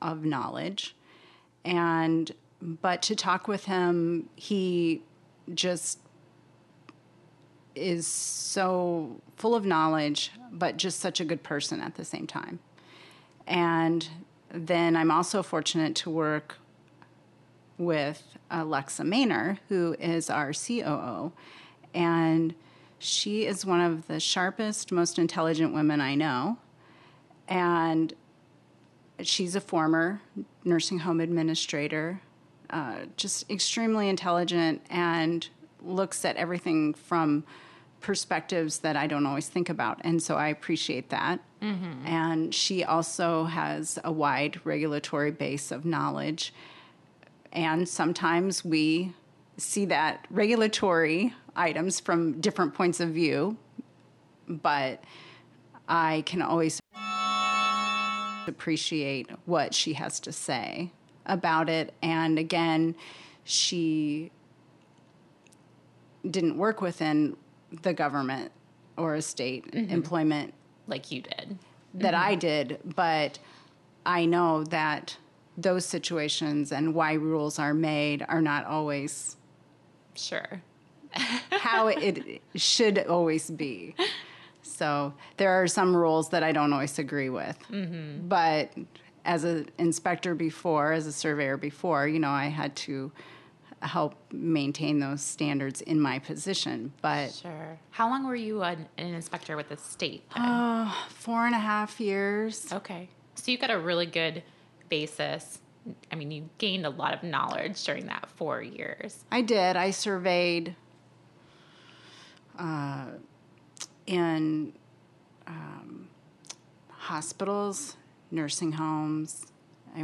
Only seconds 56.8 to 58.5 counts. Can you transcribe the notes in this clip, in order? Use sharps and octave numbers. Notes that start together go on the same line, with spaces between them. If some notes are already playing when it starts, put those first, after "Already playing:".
G#3 F#5 C#6 E6 A6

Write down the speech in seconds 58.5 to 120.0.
appreciate what she has to say about it. And again, she didn't work within the government or a state mm-hmm. employment Like you did. that mm-hmm. I did, but I know that those situations and why rules are made are not always Sure. how it should always be. So there are some rules that I don't always agree with. Mm-hmm. But as an inspector before, as a surveyor before, you know, I had to help maintain those standards in my position. But Sure. How long were you an, an inspector with the state? then? four and a half years. okay. So you got a really good basis. I mean, you gained a lot of knowledge during that four years. I did. I surveyed uh, in um, hospitals, nursing homes. I